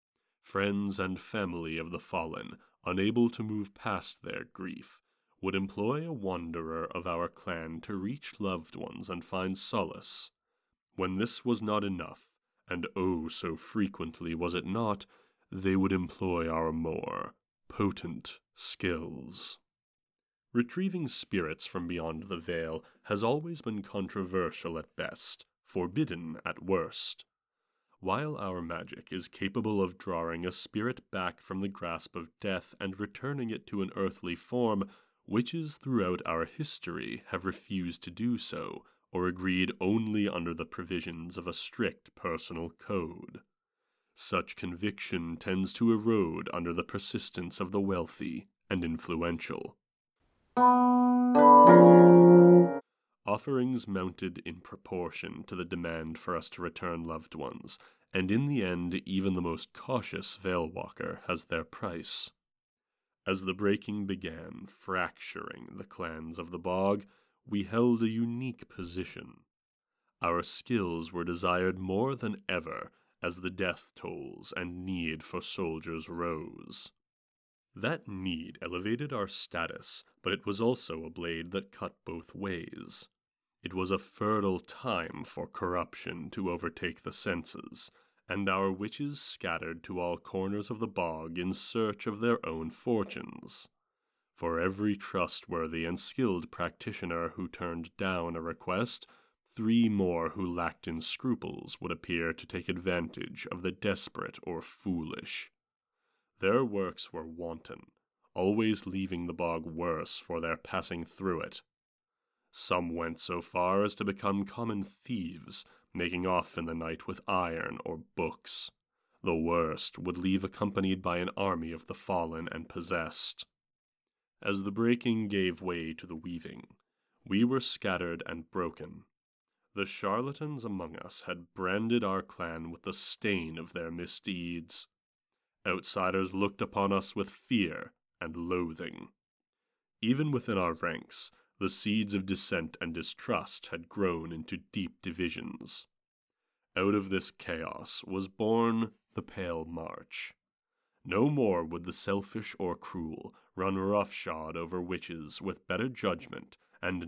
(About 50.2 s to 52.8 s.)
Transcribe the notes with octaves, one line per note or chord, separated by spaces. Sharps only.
B3
D3 B4
C#3 F3 A#4